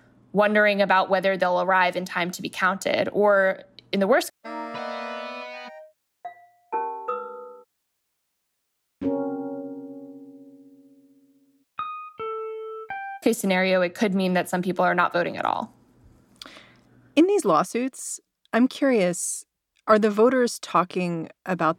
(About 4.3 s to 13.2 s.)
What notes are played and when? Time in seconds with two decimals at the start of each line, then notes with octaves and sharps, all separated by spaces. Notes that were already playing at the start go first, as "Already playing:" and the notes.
4.45 A#3 D#4 D5 E5 A#5
4.75 B4 D#5 F#5
5.53 G5 A#5
6.25 F5
6.72 C#4 G4 A#4 A5
7.08 B4 D#6 E6
9.02 C4 C#4 F#4 A#4
11.79 D#6
12.20 A4
12.90 G5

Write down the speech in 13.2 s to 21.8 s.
case scenario, it could mean that some people are not voting at all. In these lawsuits, I'm curious are the voters talking about